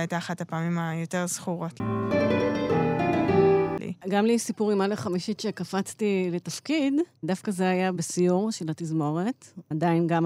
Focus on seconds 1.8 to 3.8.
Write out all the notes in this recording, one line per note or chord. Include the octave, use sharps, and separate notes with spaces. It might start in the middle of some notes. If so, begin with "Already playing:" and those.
Already playing: A2 G3 C4
B2 A3 D4 D5
C5
B4
C5
C5
C3 E3 B3 D4 A4
F4
E4
E3 B3 D4 G4